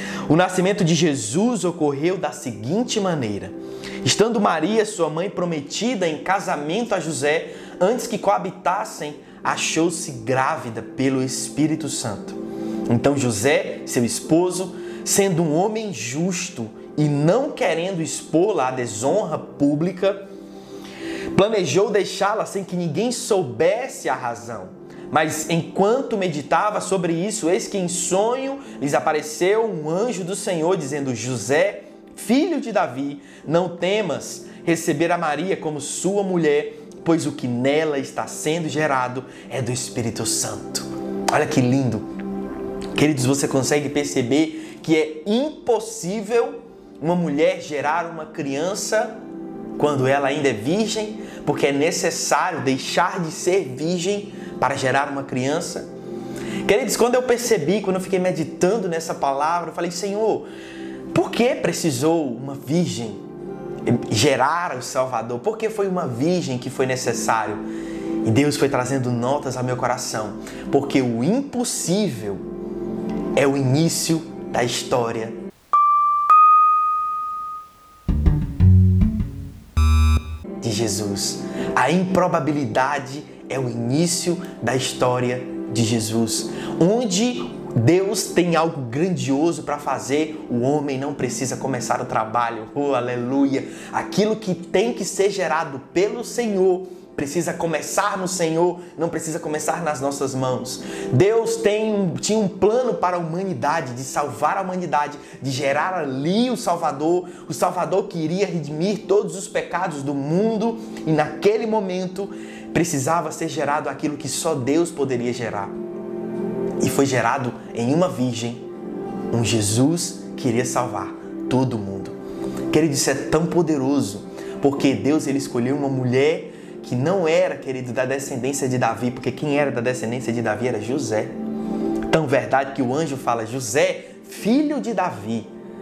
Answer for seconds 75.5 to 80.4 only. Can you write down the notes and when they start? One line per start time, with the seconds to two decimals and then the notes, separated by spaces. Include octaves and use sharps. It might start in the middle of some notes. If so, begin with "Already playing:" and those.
75.73 D6
76.30 D#6
78.09 D2
78.26 D3
78.41 C#3
78.60 F#2
79.01 A3
79.20 C#3
79.77 D#2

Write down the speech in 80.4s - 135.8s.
de Jesus. A improbabilidade é o início da história de Jesus. Onde Deus tem algo grandioso para fazer, o homem não precisa começar o trabalho. Oh, aleluia! Aquilo que tem que ser gerado pelo Senhor precisa começar no Senhor, não precisa começar nas nossas mãos. Deus tem, tinha um plano para a humanidade, de salvar a humanidade, de gerar ali o Salvador, o Salvador que iria redimir todos os pecados do mundo e naquele momento precisava ser gerado aquilo que só Deus poderia gerar. E foi gerado em uma virgem, um Jesus que iria salvar todo mundo. Querido, isso é tão poderoso, porque Deus ele escolheu uma mulher que não era, querido, da descendência de Davi, porque quem era da descendência de Davi era José. Tão verdade que o anjo fala: José, filho de Davi.